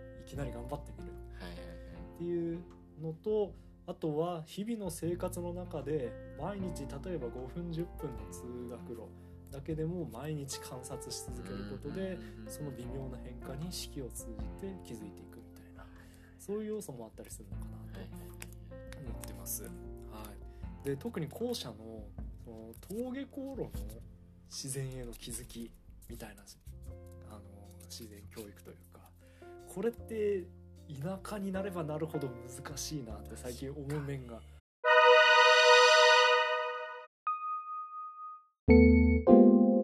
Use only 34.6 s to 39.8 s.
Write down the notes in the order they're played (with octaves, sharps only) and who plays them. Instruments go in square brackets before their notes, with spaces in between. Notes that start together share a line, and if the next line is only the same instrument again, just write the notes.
[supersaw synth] B4 D#5 A#5 D#6 F#6
[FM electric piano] D#6
D#2 A3 B3 A4 C#7
G#3 A#3 B3 F4 G4 C5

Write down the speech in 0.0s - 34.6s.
ういきなり頑張ってみる。っていうのと あとは日々の生活の中で毎日例えば5分10分の通学路 だけでも毎日観察し続けることでその微妙な変化に四季を通じて気づいていくみたいな。そういう要素もあったりするのかなと思ってます。はい、で特に後者のその登下校路の自然への気づきみたいなあの自然教育というかこれって田舎になればなるほど難しいなって最近思う面が